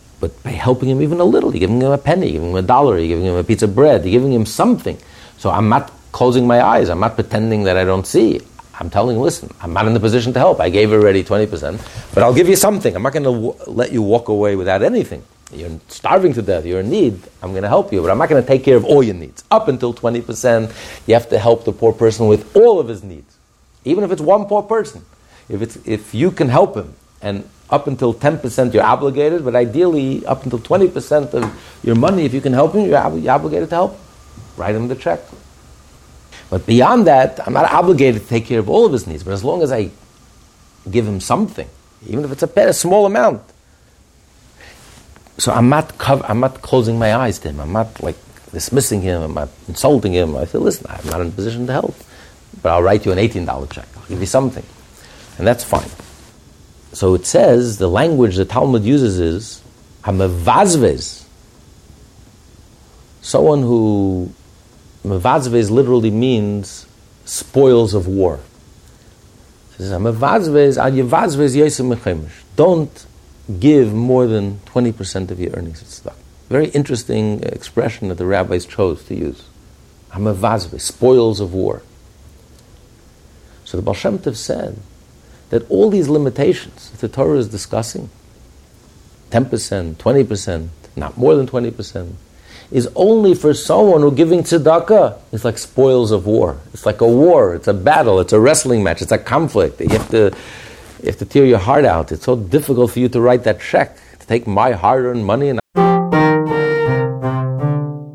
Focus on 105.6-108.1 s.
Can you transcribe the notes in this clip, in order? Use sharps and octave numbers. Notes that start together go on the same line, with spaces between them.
F3 G4
D#3 A#4
D3 A#4
C3
C3
D3